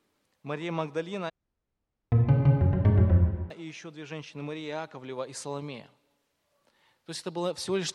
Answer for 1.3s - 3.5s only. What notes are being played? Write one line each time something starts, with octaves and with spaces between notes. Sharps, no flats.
A#2
C#3
C#3
F#2
F#2
G#2
F#2
F2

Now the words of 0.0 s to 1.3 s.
Мария Магдалина